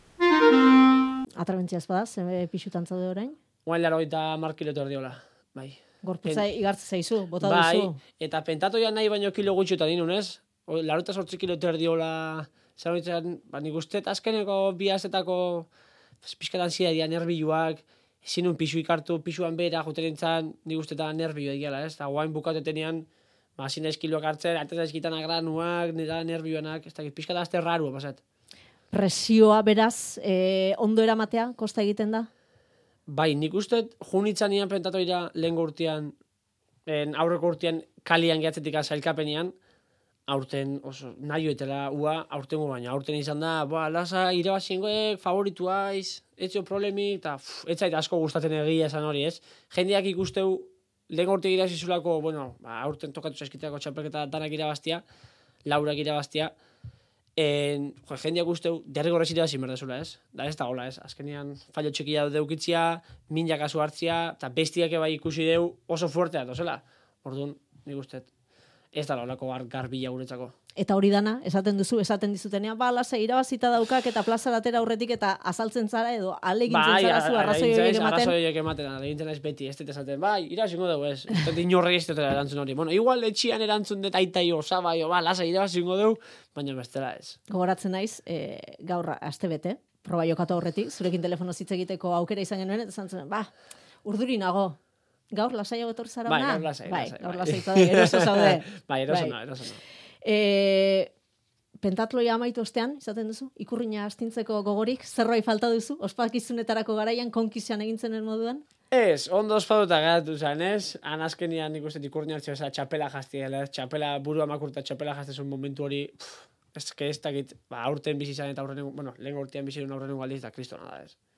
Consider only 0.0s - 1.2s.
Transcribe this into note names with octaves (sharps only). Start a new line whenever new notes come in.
F4
D#4
A#4
C4